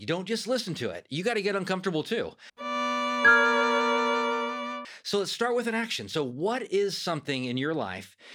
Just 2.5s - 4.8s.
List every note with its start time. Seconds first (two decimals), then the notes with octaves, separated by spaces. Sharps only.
2.62 B3 D5
3.25 A#4 F6 G#6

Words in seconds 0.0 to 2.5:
You don't just listen to it, you got to get uncomfortable too.